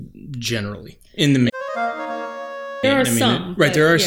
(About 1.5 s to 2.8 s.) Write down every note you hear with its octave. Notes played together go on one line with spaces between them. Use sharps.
C5
C#5
D#5
A#3 F5
D#5
D#4
C#5
A#3 C#5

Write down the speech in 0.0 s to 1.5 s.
generally in the main.